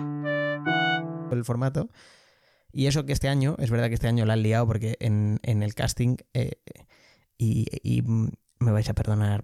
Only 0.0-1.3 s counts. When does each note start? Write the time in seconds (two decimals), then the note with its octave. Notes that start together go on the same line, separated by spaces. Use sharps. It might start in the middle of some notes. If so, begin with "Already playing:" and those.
Already playing: D3
0.24 D5
0.66 E3 F#5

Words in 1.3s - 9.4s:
el formato. Y eso que este año, es verdad que este año la han liado porque en, el casting, eh, y, me vais a perdonar